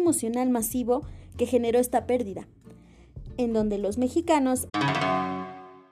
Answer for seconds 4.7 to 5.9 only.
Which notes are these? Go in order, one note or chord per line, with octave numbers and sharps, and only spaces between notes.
G#2
C#3
F#2
F2
F#2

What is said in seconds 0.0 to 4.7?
emocional masivo que generó esta pérdida en donde los mexicanos,